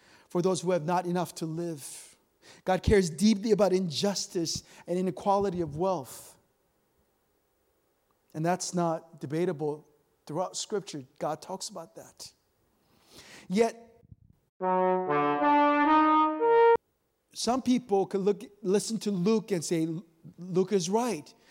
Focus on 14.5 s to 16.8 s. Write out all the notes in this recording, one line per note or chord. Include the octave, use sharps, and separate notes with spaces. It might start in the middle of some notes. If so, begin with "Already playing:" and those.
F#3
D3
D4
D#4
A#4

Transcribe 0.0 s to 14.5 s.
for those who have not enough to live. God cares deeply about injustice and inequality of wealth. And that's not debatable. Throughout Scripture, God talks about that. Yet,